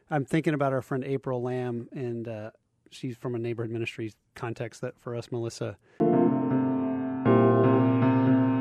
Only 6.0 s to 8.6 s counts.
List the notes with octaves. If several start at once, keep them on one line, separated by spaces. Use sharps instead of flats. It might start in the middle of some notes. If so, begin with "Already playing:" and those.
Already playing: D3 F3 A3 A#3 F4
C3
C3
C3
A#2 G3 C4 E4 G4
C3
C3
C3